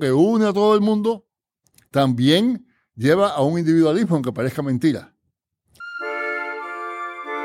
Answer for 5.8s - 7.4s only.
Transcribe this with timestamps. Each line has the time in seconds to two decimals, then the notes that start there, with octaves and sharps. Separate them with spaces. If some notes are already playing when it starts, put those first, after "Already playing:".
Already playing: F6
5.98 D4 F4 A4
6.60 F4 C5 D6
7.23 D4 F4 A4 C5 D6